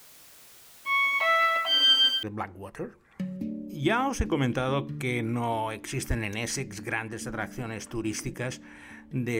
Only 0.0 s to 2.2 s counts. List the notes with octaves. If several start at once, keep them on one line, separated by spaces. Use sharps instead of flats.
C#6
E5
G6